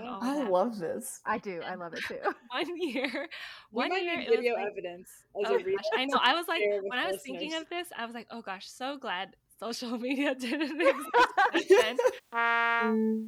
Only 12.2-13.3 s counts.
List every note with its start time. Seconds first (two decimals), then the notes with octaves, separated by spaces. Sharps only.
12.34 A#3
12.80 A3 A4